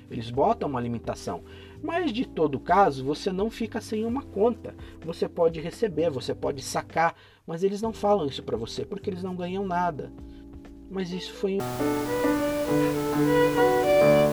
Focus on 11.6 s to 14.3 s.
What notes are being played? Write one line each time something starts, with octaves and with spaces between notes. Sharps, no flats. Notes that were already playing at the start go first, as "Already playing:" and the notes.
Already playing: B2
D4 A4
B4
D4
D5
D3 B4
A4
D3
B4
F#4 B4
D5
D2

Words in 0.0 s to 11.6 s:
eles botam uma limitação. Mas de todo caso, você não fica sem uma conta. Você pode receber, você pode sacar, mas eles não falam isso para você porque eles não ganham nada. Mas isso foi